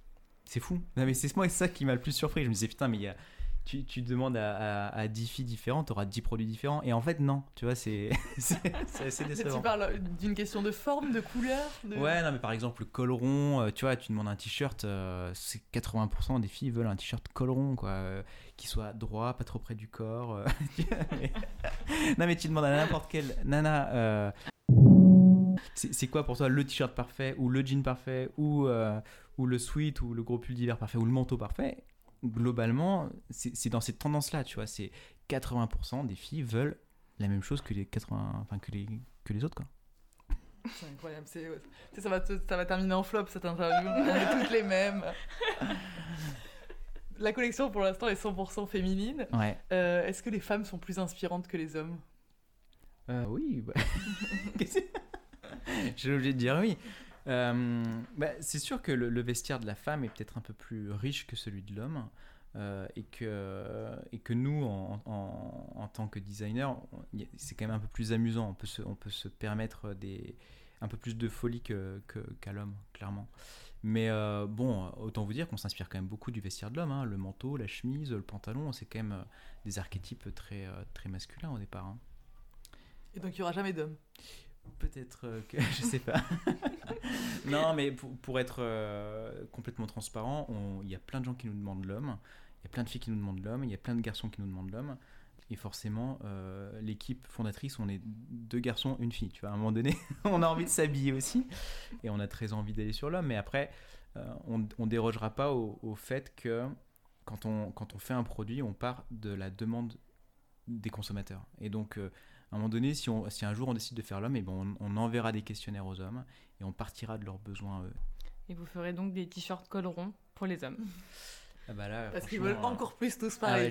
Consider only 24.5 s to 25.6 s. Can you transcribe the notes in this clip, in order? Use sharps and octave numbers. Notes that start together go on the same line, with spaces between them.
A2
C3
F#3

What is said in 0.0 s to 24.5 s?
C'est fou. Non mais c'est moi ça qui m'a le plus surpris. Je me disais putain mais il y a tu, tu, demandes à, à, 10 filles différentes, tu auras 10 produits différents. Et en fait, non, tu vois, c'est assez décevant. Tu parles d'une question de forme, de couleur Ouais, non, mais par exemple, le col rond, euh, tu vois, tu demandes un t-shirt, euh, c'est 80% des filles veulent un t-shirt col rond, quoi, euh, qui soit droit, pas trop près du corps. non, mais tu demandes à n'importe quelle nana,